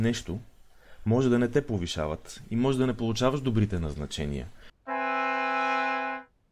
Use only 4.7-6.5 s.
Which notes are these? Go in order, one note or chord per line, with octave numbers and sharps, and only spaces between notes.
C4 B4 E5 G#5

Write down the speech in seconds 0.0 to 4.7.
нещо, може да не те повишават и може да не получаваш добрите назначения–